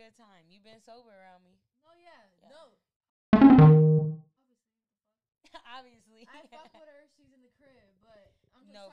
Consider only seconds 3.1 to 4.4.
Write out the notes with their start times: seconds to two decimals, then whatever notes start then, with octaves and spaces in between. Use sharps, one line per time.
3.33 A3
3.41 C#4
3.50 C4
3.58 D#3